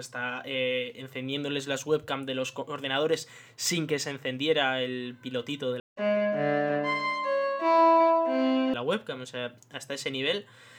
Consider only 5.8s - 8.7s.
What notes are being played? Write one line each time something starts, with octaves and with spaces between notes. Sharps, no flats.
G#3
D3
C6
C#5
E4
C4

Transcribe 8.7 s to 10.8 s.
la webcam, o sea, hasta ese nivel.